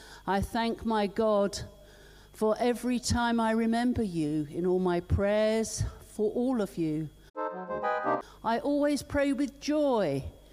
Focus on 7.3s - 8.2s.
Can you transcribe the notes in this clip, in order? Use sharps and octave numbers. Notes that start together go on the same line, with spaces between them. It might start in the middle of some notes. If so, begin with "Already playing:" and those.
D#4 A4 C5
F#3
D2 G#3 C5
B4 D#5 G5 G#5 B5
C3 A#3 C4 D4 D#4 G4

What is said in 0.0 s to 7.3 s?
I thank my God for every time I remember you in all my prayers for all of you.